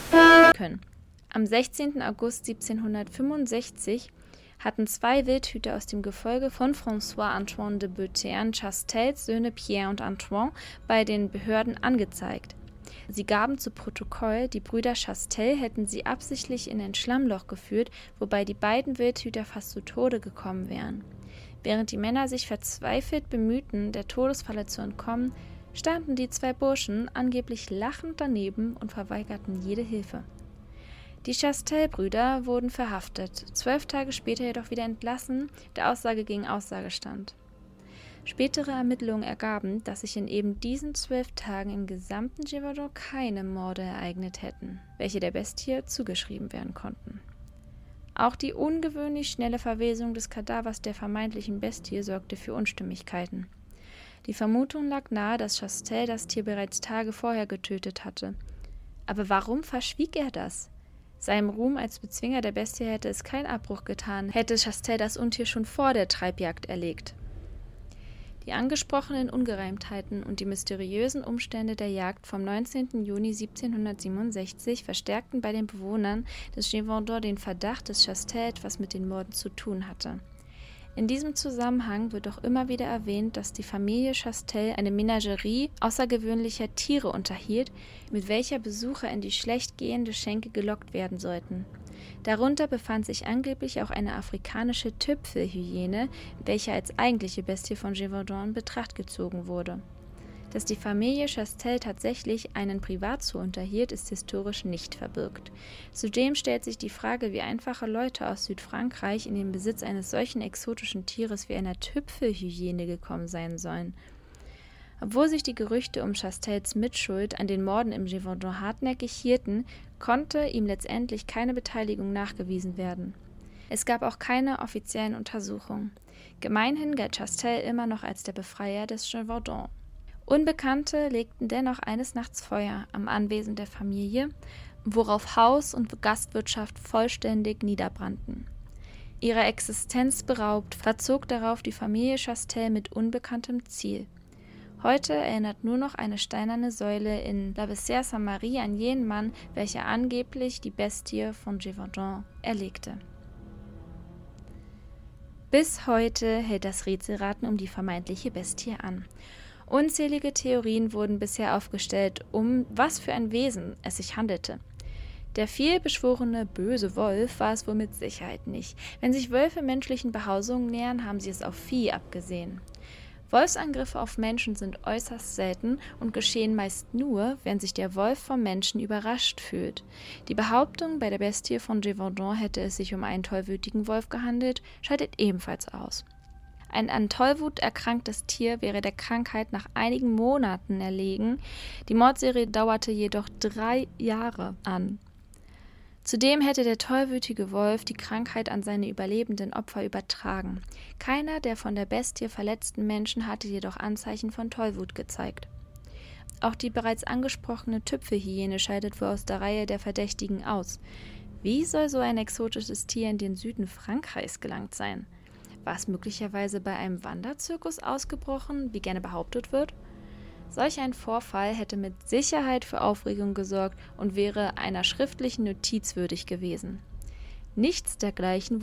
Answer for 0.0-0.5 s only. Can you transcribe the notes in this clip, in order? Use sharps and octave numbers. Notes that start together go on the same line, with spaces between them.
E4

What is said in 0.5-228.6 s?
können. Am 16. August 1765 hatten zwei Wildhüter aus dem Gefolge von François Antoine de Beautern Chastels Söhne Pierre und Antoine bei den Behörden angezeigt. Sie gaben zu Protokoll, die Brüder Chastel hätten sie absichtlich in ein Schlammloch geführt, wobei die beiden Wildhüter fast zu Tode gekommen wären. Während die Männer sich verzweifelt bemühten, der Todesfalle zu entkommen, standen die zwei Burschen angeblich lachend daneben und verweigerten jede Hilfe. Die Chastel-Brüder wurden verhaftet, zwölf Tage später jedoch wieder entlassen, der Aussage gegen Aussage stand. Spätere Ermittlungen ergaben, dass sich in eben diesen zwölf Tagen im gesamten Givaudan keine Morde ereignet hätten, welche der Bestie zugeschrieben werden konnten. Auch die ungewöhnlich schnelle Verwesung des Kadavers der vermeintlichen Bestie sorgte für Unstimmigkeiten. Die Vermutung lag nahe, dass Chastel das Tier bereits Tage vorher getötet hatte. Aber warum verschwieg er das? Seinem Ruhm als Bezwinger der Bestie hätte es keinen Abbruch getan, hätte Chastel das Untier schon vor der Treibjagd erlegt. Die angesprochenen Ungereimtheiten und die mysteriösen Umstände der Jagd vom 19. Juni 1767 verstärkten bei den Bewohnern des Gévaudan den Verdacht, dass Chastel etwas mit den Morden zu tun hatte. In diesem Zusammenhang wird auch immer wieder erwähnt, dass die Familie Chastel eine Menagerie außergewöhnlicher Tiere unterhielt, mit welcher Besucher in die schlecht gehende Schenke gelockt werden sollten. Darunter befand sich angeblich auch eine afrikanische Tüpfelhyäne, welche als eigentliche Bestie von Gévaudan in Betracht gezogen wurde. Dass die Familie Chastel tatsächlich einen Privatzoo unterhielt, ist historisch nicht verbirgt. Zudem stellt sich die Frage, wie einfache Leute aus Südfrankreich in den Besitz eines solchen exotischen Tieres wie einer Tüpfelhyäne gekommen sein sollen. Obwohl sich die Gerüchte um Chastels Mitschuld an den Morden im Gévaudan hartnäckig hielten, konnte ihm letztendlich keine Beteiligung nachgewiesen werden. Es gab auch keine offiziellen Untersuchungen. Gemeinhin galt Chastel immer noch als der Befreier des Gévaudan. Unbekannte legten dennoch eines Nachts Feuer am Anwesen der Familie, worauf Haus und Gastwirtschaft vollständig niederbrannten. Ihrer Existenz beraubt, verzog darauf die Familie Chastel mit unbekanntem Ziel. Heute erinnert nur noch eine steinerne Säule in La Bessière Saint-Marie an jenen Mann, welcher angeblich die Bestie von Gévaudan erlegte. Bis heute hält das Rätselraten um die vermeintliche Bestie an. Unzählige Theorien wurden bisher aufgestellt, um was für ein Wesen es sich handelte. Der vielbeschworene böse Wolf war es wohl mit Sicherheit nicht. Wenn sich Wölfe menschlichen Behausungen nähern, haben sie es auf Vieh abgesehen. Wolfsangriffe auf Menschen sind äußerst selten und geschehen meist nur, wenn sich der Wolf vom Menschen überrascht fühlt. Die Behauptung, bei der Bestie von Gévaudan hätte es sich um einen tollwütigen Wolf gehandelt, scheidet ebenfalls aus. Ein an Tollwut erkranktes Tier wäre der Krankheit nach einigen Monaten erlegen. Die Mordserie dauerte jedoch drei Jahre an. Zudem hätte der tollwütige Wolf die Krankheit an seine überlebenden Opfer übertragen. Keiner der von der Bestie verletzten Menschen hatte jedoch Anzeichen von Tollwut gezeigt. Auch die bereits angesprochene Tüpfelhyäne scheidet wohl aus der Reihe der Verdächtigen aus. Wie soll so ein exotisches Tier in den Süden Frankreichs gelangt sein? War es möglicherweise bei einem Wanderzirkus ausgebrochen, wie gerne behauptet wird? Solch ein Vorfall hätte mit Sicherheit für Aufregung gesorgt und wäre einer schriftlichen Notiz würdig gewesen. Nichts dergleichen